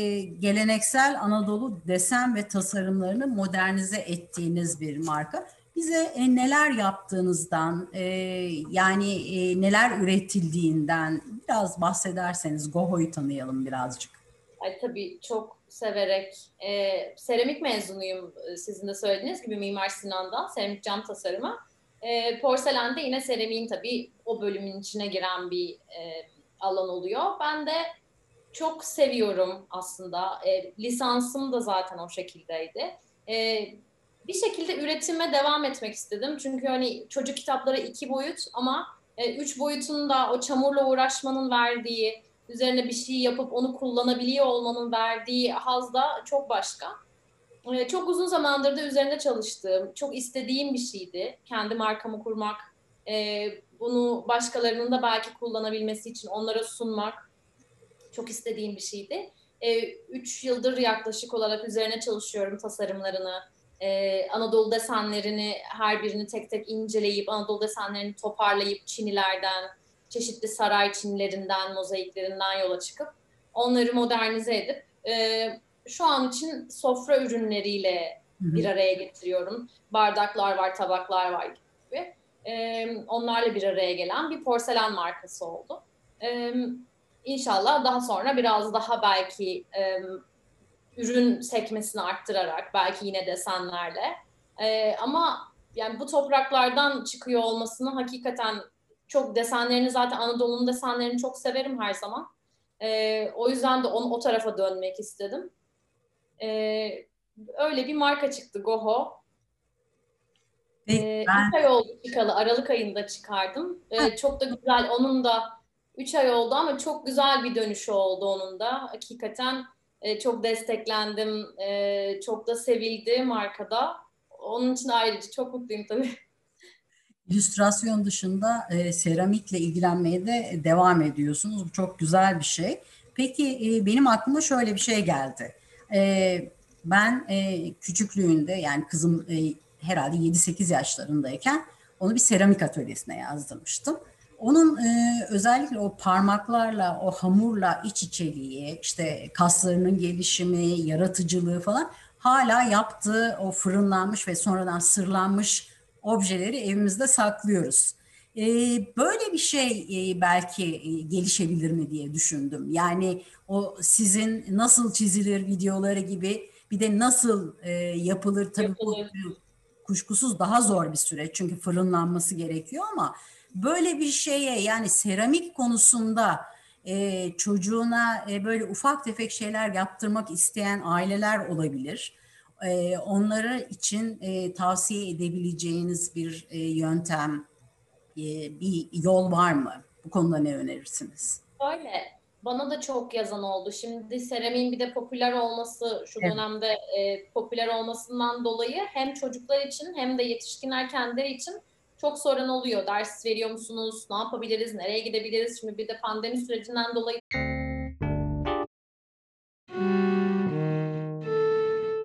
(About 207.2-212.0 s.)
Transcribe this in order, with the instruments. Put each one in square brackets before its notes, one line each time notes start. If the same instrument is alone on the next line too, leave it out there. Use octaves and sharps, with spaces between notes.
[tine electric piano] D2 C4 A#6 C7 C#7
G1 D2 D4
D4 F4 G4 G#4 D5
[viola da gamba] G3 F#4
D#3
A4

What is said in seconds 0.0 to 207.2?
geleneksel Anadolu desen ve tasarımlarını modernize ettiğiniz bir marka. Bize e, neler yaptığınızdan, e, yani e, neler üretildiğinden biraz bahsederseniz Goho'yu tanıyalım birazcık. Ay, tabii çok severek, e, seramik mezunuyum sizin de söylediğiniz gibi Mimar Sinan'dan, seramik cam tasarımı. E, porselende yine seramiğin tabii o bölümün içine giren bir e, alan oluyor. Ben de çok seviyorum aslında. E, lisansım da zaten o şekildeydi. E, bir şekilde üretime devam etmek istedim. Çünkü hani çocuk kitapları iki boyut ama e, üç boyutunda o çamurla uğraşmanın verdiği, üzerine bir şey yapıp onu kullanabiliyor olmanın verdiği haz da çok başka. E, çok uzun zamandır da üzerinde çalıştığım, çok istediğim bir şeydi. Kendi markamı kurmak, e, bunu başkalarının da belki kullanabilmesi için onlara sunmak çok istediğim bir şeydi. E, üç yıldır yaklaşık olarak üzerine çalışıyorum tasarımlarını. Ee, Anadolu desenlerini her birini tek tek inceleyip Anadolu desenlerini toparlayıp çinilerden, çeşitli saray çinilerinden, mozaiklerinden yola çıkıp onları modernize edip e, şu an için sofra ürünleriyle bir araya getiriyorum. Bardaklar var, tabaklar var gibi. E, onlarla bir araya gelen bir porselen markası oldu. E, İnşallah daha sonra biraz daha belki e, ürün sekmesini arttırarak belki yine desenlerle e, ama yani bu topraklardan çıkıyor olmasını hakikaten çok desenlerini zaten Anadolu'nun desenlerini çok severim her zaman. E, o yüzden de onu o tarafa dönmek istedim. E, öyle bir marka çıktı Goho. E, ben... Üç ay oldu çıkalı. Aralık ayında çıkardım. E, çok da güzel. Onun da üç ay oldu ama çok güzel bir dönüşü oldu onun da. Hakikaten e, çok desteklendim, e, çok da sevildi markada. Onun için ayrıca çok mutluyum tabii. illüstrasyon dışında e, seramikle ilgilenmeye de devam ediyorsunuz. Bu çok güzel bir şey. Peki e, benim aklıma şöyle bir şey geldi. E, ben e, küçüklüğünde yani kızım e, herhalde 7-8 yaşlarındayken onu bir seramik atölyesine yazdırmıştım. Onun e, özellikle o parmaklarla, o hamurla iç içeliği, işte kaslarının gelişimi, yaratıcılığı falan hala yaptığı o fırınlanmış ve sonradan sırlanmış objeleri evimizde saklıyoruz. E, böyle bir şey e, belki e, gelişebilir mi diye düşündüm. Yani o sizin nasıl çizilir videoları gibi bir de nasıl e, yapılır tabii Yapılır. bu kuşkusuz daha zor bir süreç çünkü fırınlanması gerekiyor ama böyle bir şeye yani seramik konusunda e, çocuğuna e, böyle ufak tefek şeyler yaptırmak isteyen aileler olabilir. E, onları için e, tavsiye edebileceğiniz bir e, yöntem, e, bir yol var mı? Bu konuda ne önerirsiniz? Öyle. Bana da çok yazan oldu. Şimdi seramiğin bir de popüler olması, şu Evet. dönemde e, popüler olmasından dolayı hem çocuklar için hem de yetişkinler kendileri için çok sorun oluyor. Ders veriyor musunuz? Ne yapabiliriz? Nereye gidebiliriz? Şimdi bir de pandemi sürecinden dolayı